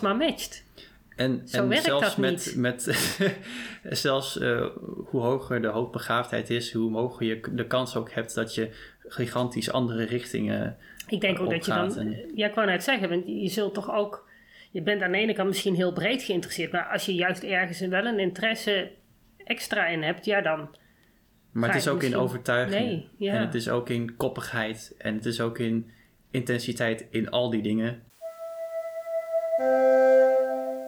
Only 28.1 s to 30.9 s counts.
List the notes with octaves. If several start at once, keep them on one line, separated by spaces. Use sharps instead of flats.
E5
C4